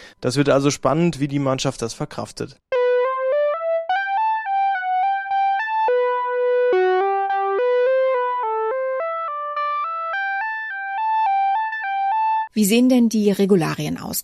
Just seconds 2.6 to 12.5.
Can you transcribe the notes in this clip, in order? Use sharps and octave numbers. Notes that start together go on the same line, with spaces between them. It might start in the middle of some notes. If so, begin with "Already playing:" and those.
C5
B4
C5
D5
E5
F#5
G5
A5
G5
F#5
G5
G5
A5
B4
F#4
G4
G4
B4
C5
B4
A4
C5
E5
D5
D5
E5
G5
A5
G5
A5
G5
A5
A5
G5
A5